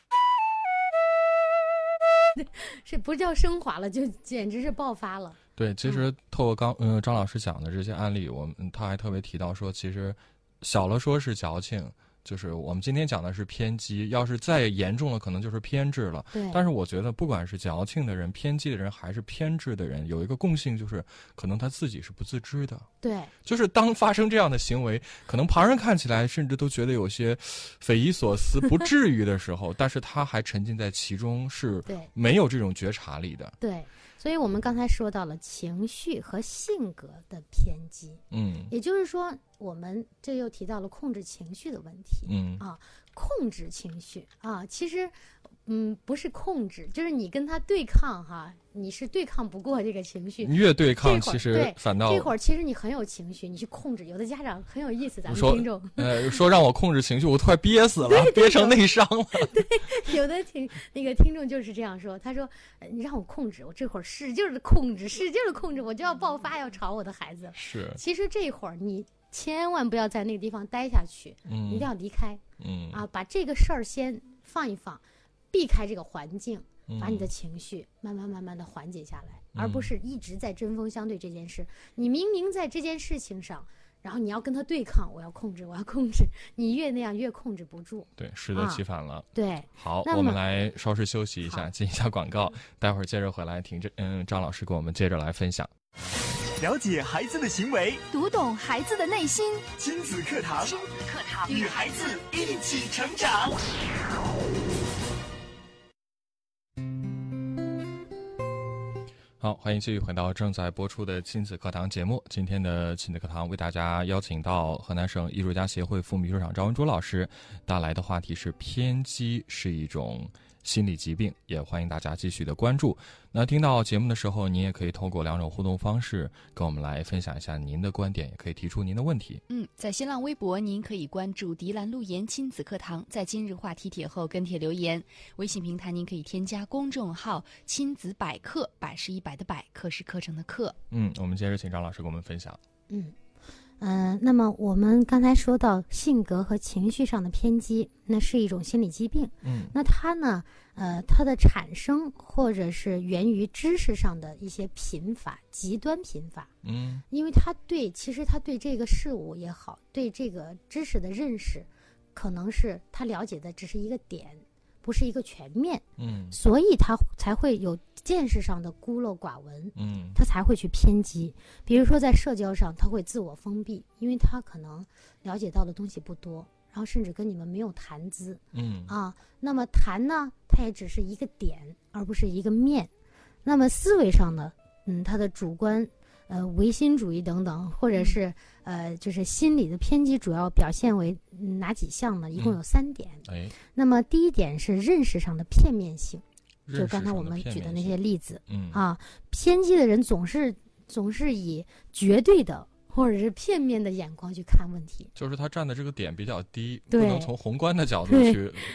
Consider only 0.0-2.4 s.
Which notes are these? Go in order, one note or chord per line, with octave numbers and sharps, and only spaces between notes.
B5
A5
F#5
E5
E5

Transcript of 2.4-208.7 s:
是不叫升华了，就简直是爆发了。对，其实透过刚嗯张老师讲的这些案例，我们他还特别提到说，其实小了说是矫情。就是我们今天讲的是偏激，要是再严重了，可能就是偏执了。对。但是我觉得，不管是矫情的人、偏激的人，还是偏执的人，有一个共性，就是可能他自己是不自知的。对。就是当发生这样的行为，可能旁人看起来甚至都觉得有些匪夷所思、不至于的时候， 但是他还沉浸在其中，是没有这种觉察力的。对。所以我们刚才说到了情绪和性格的偏激。嗯。也就是说。我们这又提到了控制情绪的问题，嗯啊，控制情绪啊，其实，嗯，不是控制，就是你跟他对抗哈。你是对抗不过这个情绪，越对抗其实反倒这会儿其实你很有情绪，你去控制。有的家长很有意思，咱们听众呃说让我控制情绪，我快憋死了， 憋成内伤了。对，有的听那个听众就是这样说，他说你让我控制，我这会儿使劲的控制，使劲的控制，我就要爆发，要吵我的孩子。是，其实这会儿你千万不要在那个地方待下去，嗯，一定要离开，嗯啊，把这个事儿先放一放，避开这个环境。把你的情绪慢慢慢慢的缓解下来，而不是一直在针锋相对这件事。你明明在这件事情上，然后你要跟他对抗，我要控制，我要控制，你越那样越控制不住。对，适得其反了。对，好，我们来稍事休息一下，进一下广告，待会儿接着回来听这嗯张老师给我们接着来分享。了解孩子的行为，读懂孩子的内心，亲子课堂，亲子课堂，与孩子一起成长。好，欢迎继续回到正在播出的亲子课堂节目。今天的亲子课堂为大家邀请到河南省艺术家协会副秘书长张文珠老师带来的话题是：偏激是一种心理疾病，也欢迎大家继续的关注。那听到节目的时候，您也可以通过两种互动方式跟我们来分享一下您的观点，也可以提出您的问题。嗯，在新浪微博，您可以关注“迪兰路言亲子课堂”，在今日话题帖后跟帖留言。微信平台您可以添加公众号“亲子百科”，百是一百的百，课是课程的课。嗯，我们接着请张老师给我们分享。嗯。嗯，那么我们刚才说到性格和情绪上的偏激，那是一种心理疾病。嗯，那它呢，呃，它的产生或者是源于知识上的一些贫乏、极端贫乏。嗯，因为他对其实他对这个事物也好，对这个知识的认识，可能是他了解的只是一个点，不是一个全面。嗯，所以他才会有。见识上的孤陋寡闻，嗯，他才会去偏激。比如说在社交上，他会自我封闭，因为他可能了解到的东西不多，然后甚至跟你们没有谈资，嗯啊，那么谈呢，他也只是一个点，而不是一个面。那么思维上呢，嗯，他的主观，呃，唯心主义等等，或者是呃，就是心理的偏激，主要表现为哪几项呢？一共有三点。哎，那么第一点是认识上的片面性。就刚才我们举的那些例子，嗯啊，偏激的人总是总是以绝对的或者是片面的眼光去看问题，就是他站的这个点比较低，不能从宏观的角度去